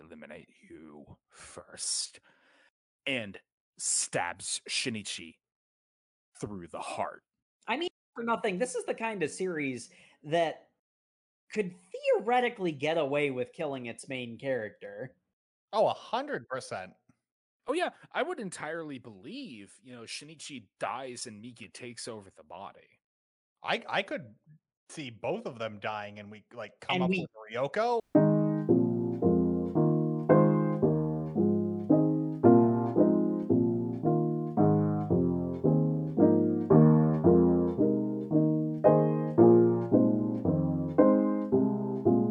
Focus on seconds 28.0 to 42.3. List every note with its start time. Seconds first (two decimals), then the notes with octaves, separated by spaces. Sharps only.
28.15 D#3 G#3 D#4
28.69 C2 A#2 F3
29.22 F2 F3 G#3 F4 A#4
29.75 D#3 A#3 F4
30.29 D#3 G#3 F4 C5
30.82 D#2 D#3 A#3
31.35 G#2 F3 G#3
31.89 D#3 C4 D#4 G#4 D#5
32.43 C2 A#2 A#3 F4
32.96 F3 G#3 C4 D#4 C5
33.49 C2 A#2 F3
34.03 D#3 A#3 F4
34.57 G#2 D#3 G#3
35.10 F2 C3 F3
35.64 D#2 D#3 C4 G#4
36.17 G#2 F3 A#3 D#4
36.70 D#2 D#3 A#3
37.24 F2 F3 G#3 F4 A#4
37.77 C3 G#3 D#4 A#4
38.31 D#3 A#3 D#4
38.84 D#3 A#3 G#4 C5 D#5
39.38 A#2 F3 A#3 F4 G#4
39.91 C2 A#2 G#3 D#4 C5
40.45 F2 D#3 C4
40.98 G#3 C4 D#4 C5
41.52 C2 C3 G#3
42.05 C2 A#2 G#3 F4 G#4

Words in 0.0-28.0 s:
eliminate you first. And stabs Shinichi through the heart. I mean, for nothing, this is the kind of series that could theoretically get away with killing its main character. Oh, a hundred percent. Oh yeah, I would entirely believe, you know, Shinichi dies and Migi takes over the body. I I could see both of them dying and we like come And up we- with Ryoko